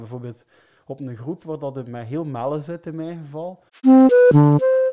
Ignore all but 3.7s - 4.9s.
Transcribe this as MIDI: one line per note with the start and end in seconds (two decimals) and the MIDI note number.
3.85 4.09 60
4.10 4.31 71
4.33 4.57 50
4.60 4.88 72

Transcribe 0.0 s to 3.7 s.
Bijvoorbeeld op een groep waar dat het met heel mellen zit, in mijn geval.